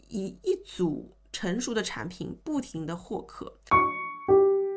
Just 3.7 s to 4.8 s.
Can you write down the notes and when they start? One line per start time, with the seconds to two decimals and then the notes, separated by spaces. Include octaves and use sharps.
3.71 C#6
4.28 G4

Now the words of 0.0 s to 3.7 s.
一一组成熟的产品不停的获客，